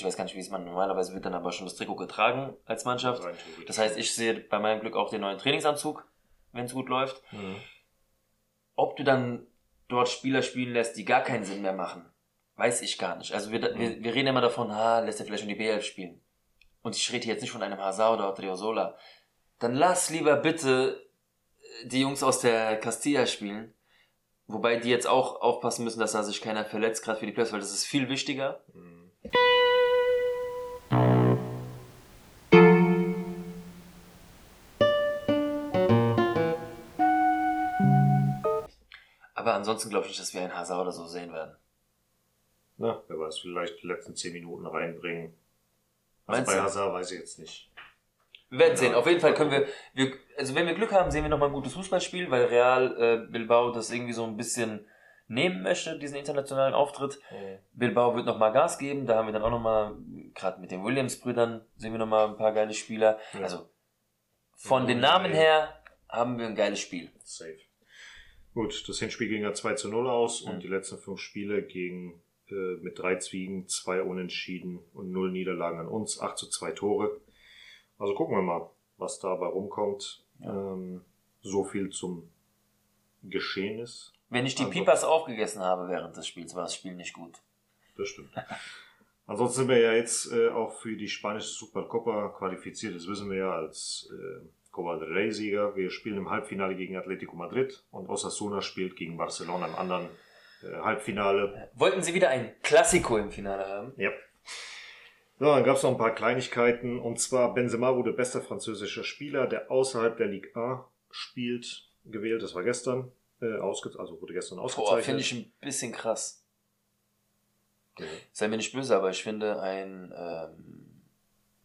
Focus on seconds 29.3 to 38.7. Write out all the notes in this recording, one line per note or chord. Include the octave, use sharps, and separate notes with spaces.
B4
B1
F3 F#3 F4 A4 A#5 C#7
D5
D4
F#3
A#2
F4
E3
D#4 F#5
C#3 G3
A4 D#5 D#6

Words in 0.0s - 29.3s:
Ich weiß gar nicht, wie es man normalerweise wird dann aber schon das Trikot getragen als Mannschaft. Das heißt, ich sehe bei meinem Glück auch den neuen Trainingsanzug, wenn es gut läuft. Mhm. Ob du dann dort Spieler spielen lässt, die gar keinen Sinn mehr machen, weiß ich gar nicht. Also wir, wir, wir reden immer davon, ha, lässt er vielleicht schon die B11 spielen. Und ich rede jetzt nicht von einem Hazard oder Triozola. Dann lass lieber bitte die Jungs aus der Castilla spielen. Wobei die jetzt auch aufpassen müssen, dass da sich keiner verletzt, gerade für die Playoffs, weil das ist viel wichtiger.